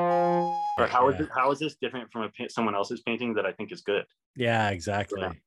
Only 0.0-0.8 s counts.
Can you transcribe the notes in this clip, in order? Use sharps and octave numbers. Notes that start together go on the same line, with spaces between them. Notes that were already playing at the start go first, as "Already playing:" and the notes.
Already playing: F3
G#5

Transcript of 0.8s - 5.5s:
Or how is yeah. it, how is this different from a, someone else's painting that I think is good? Yeah, exactly. Yeah.